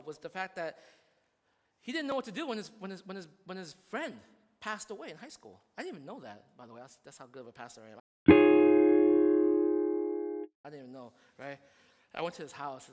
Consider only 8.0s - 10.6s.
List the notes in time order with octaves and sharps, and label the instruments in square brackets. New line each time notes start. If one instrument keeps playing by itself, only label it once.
[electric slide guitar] D#4 F4 G#4 C#5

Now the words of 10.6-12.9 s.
I didn't even know, right? I went to his house.